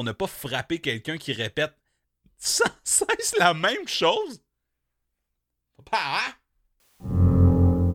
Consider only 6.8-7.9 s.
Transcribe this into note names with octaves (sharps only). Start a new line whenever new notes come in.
F1 F#2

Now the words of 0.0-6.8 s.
ne pas frapper quelqu'un qui répète sans cesse la même chose? Papa?